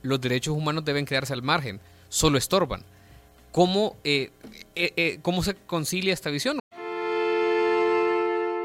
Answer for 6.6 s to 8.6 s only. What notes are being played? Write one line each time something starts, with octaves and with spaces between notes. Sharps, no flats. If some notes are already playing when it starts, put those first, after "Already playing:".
F4 A4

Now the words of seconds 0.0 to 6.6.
Los derechos humanos deben quedarse al margen, solo estorban. ¿Cómo, eh, eh, ¿cómo se concilia esta visión?